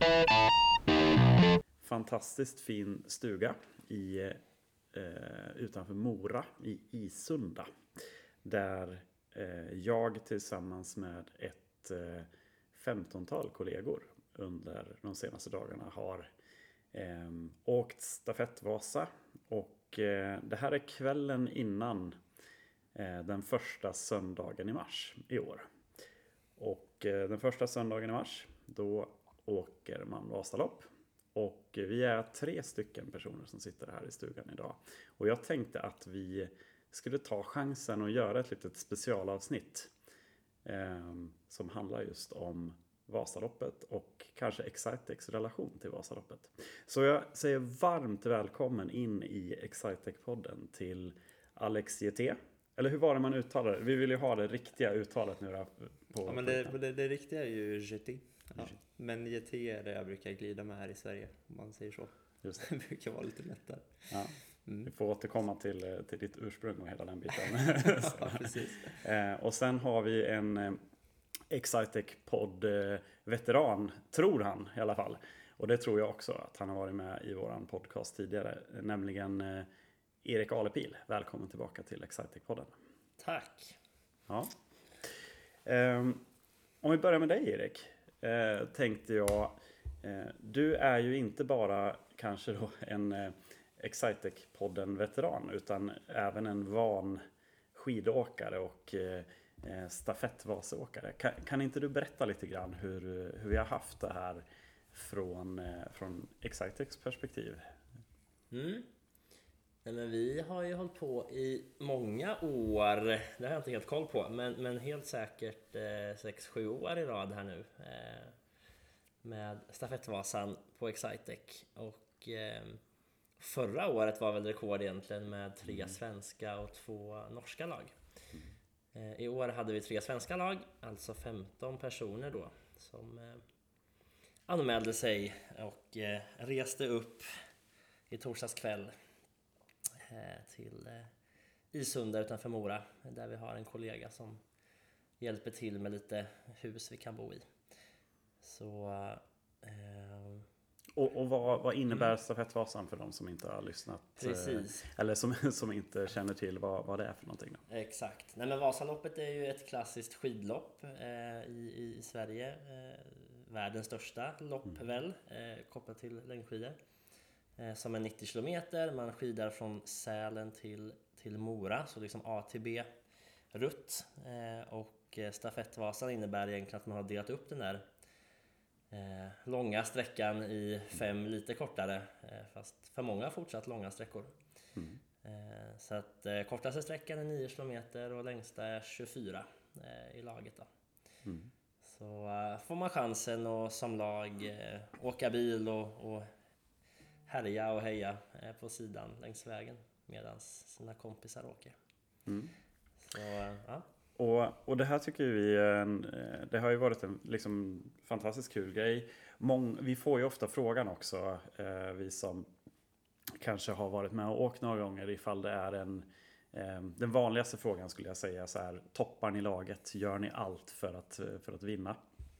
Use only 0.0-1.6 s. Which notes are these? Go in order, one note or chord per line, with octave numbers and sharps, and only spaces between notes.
B4 E5
E4 A5
A#5
D#4 G4
B1
F3 A4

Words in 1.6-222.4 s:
fantastiskt fin stuga i, Eh, utanför Mora i Isunda. Där eh, jag tillsammans med ett eh, femtontal kollegor under de senaste dagarna har eh, åkt stafettvasa. Och eh, det här är kvällen innan eh, den första söndagen i mars i år. Och eh, den första söndagen i mars då åker man Vasalopp. Och vi är tre stycken personer som sitter här i stugan idag. Och jag tänkte att vi skulle ta chansen och göra ett litet specialavsnitt. Eh, som handlar just om Vasaloppet och kanske Excitex relation till Vasaloppet. Så jag säger varmt välkommen in i Excitec-podden till Alex GT. Eller hur var det man uttalar det? Vi vill ju ha det riktiga uttalet nu. På, ja, men det, det, det riktiga är ju GT. Ja. Men GT är det jag brukar glida med här i Sverige, om man säger så. Just det. det brukar vara lite lättare. Ja. Mm. Vi får återkomma till, eh, till ditt ursprung och hela den biten. ja, precis. Eh, och sen har vi en eh, Excitec-podd-veteran, tror han i alla fall. Och det tror jag också att han har varit med i våran podcast tidigare. Nämligen Erik Alepil. Välkommen tillbaka till Excitec-podden. Tack. Ja. Ehm, om vi börjar med dig Erik eh, tänkte jag. Eh, du är ju inte bara kanske då en eh, Excitec-podden-veteran utan även en van skidåkare och eh, eh stafettvaseåkare. Kan, kan, inte du berätta lite grann hur, hur vi har haft det här från, eh, från Excitecs perspektiv? Mm. Nej, men vi har ju hållit på i många år, det har jag inte helt koll på, men, men helt säkert eh, 6-7 år i rad här nu. Eh, med stafettvasan på Excitec. Och eh, förra året var väl rekord egentligen med tre mm. svenska och två norska lag. Eh, I år hade vi tre svenska lag, alltså 15 personer då, som eh, anmälde sig och eh, reste upp i torsdags kväll Eh, till eh, Isunda utanför Mora där vi har en kollega som hjälper till med lite hus vi kan bo i. Så... Eh, och, och vad, vad, innebär mm. Stafettvasan för de som inte har lyssnat? Precis. Eller som, som inte känner till vad, vad det är för någonting? Då? Exakt. Nej, men Vasaloppet är ju ett klassiskt skidlopp eh, i, i Sverige. Eh, världens största lopp mm. väl, eh, kopplat till längdskidor. Eh, som är 90 kilometer. Man skidar från Sälen till, till Mora, så liksom A till B rutt. Eh, och eh, stafettvasan innebär egentligen att man har delat upp den där långa sträckan i fem lite kortare, fast för många fortsatt långa sträckor. Mm. Så att kortaste sträckan är 9 kilometer och längsta är 24 i laget. Då. Mm. Så får man chansen att som lag åka bil och, och härja och heja eh, på sidan längs vägen medan sina kompisar åker. Mm. Så, ja. Och, och det här tycker vi eh, det har ju varit en liksom, fantastiskt kul grej. Mång, vi får ju ofta frågan också, eh, vi som kanske har varit med och åkt några gånger ifall det är en eh, den vanligaste frågan skulle jag säga så här, toppar ni laget? Gör ni allt för att, för att vinna?